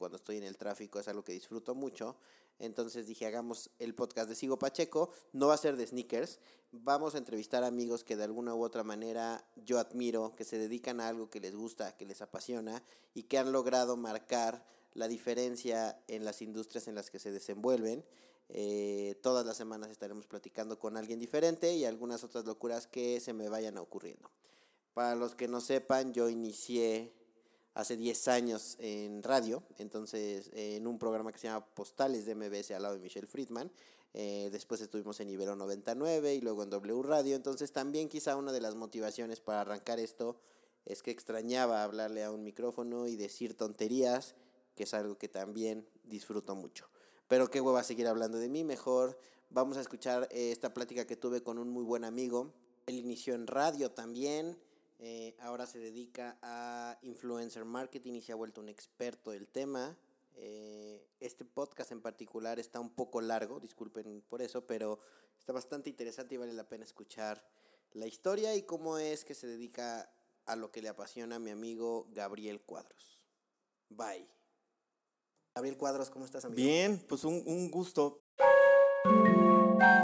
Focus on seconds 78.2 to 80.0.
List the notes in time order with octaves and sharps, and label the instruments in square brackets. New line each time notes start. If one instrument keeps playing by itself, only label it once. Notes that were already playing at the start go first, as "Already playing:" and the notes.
[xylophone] C5 G#5 A#5 [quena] C#5
[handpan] G3 A3 [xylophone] C5 [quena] C#6
[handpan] F3 G3 [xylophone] A#6
[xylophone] F#5 G5 A#5 [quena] G6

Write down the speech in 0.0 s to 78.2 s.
cuando estoy en el tráfico, es algo que disfruto mucho. Entonces dije, hagamos el podcast de Sigo Pacheco. No va a ser de sneakers. Vamos a entrevistar amigos que de alguna u otra manera yo admiro, que se dedican a algo que les gusta, que les apasiona y que han logrado marcar la diferencia en las industrias en las que se desenvuelven. Eh, todas las semanas estaremos platicando con alguien diferente y algunas otras locuras que se me vayan ocurriendo. Para los que no sepan, yo inicié hace 10 años en radio, entonces en un programa que se llama Postales de MBS al lado de Michelle Friedman. Eh, después estuvimos en Ibero 99 y luego en W Radio. Entonces también quizá una de las motivaciones para arrancar esto es que extrañaba hablarle a un micrófono y decir tonterías, que es algo que también disfruto mucho. Pero qué hueva seguir hablando de mí, mejor vamos a escuchar esta plática que tuve con un muy buen amigo. Él inició en radio también eh, ahora se dedica a influencer marketing y se ha vuelto un experto del tema. Eh, este podcast en particular está un poco largo, disculpen por eso, pero está bastante interesante y vale la pena escuchar la historia y cómo es que se dedica a lo que le apasiona mi amigo Gabriel Cuadros. Bye. Gabriel Cuadros, ¿cómo estás, amigo? Bien, pues un, un gusto